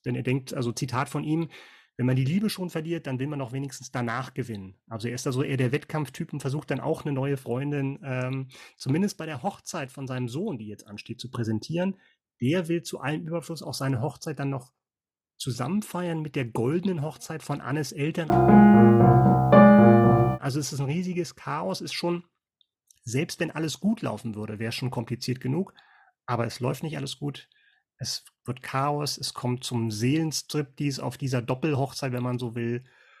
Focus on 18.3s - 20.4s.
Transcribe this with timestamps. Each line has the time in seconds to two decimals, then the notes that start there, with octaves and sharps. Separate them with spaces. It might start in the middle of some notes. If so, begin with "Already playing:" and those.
Already playing: C2 F4
18.48 G#3
18.73 A#2
19.00 C2
19.25 C2
19.52 G#3 D5
19.78 A#2
20.03 C2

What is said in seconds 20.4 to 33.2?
Also es ist ein riesiges Chaos, ist schon, selbst wenn alles gut laufen würde, wäre schon kompliziert genug. Aber es läuft nicht alles gut es wird Chaos, es kommt zum Seelenstriptease auf dieser Doppelhochzeit, wenn man so will.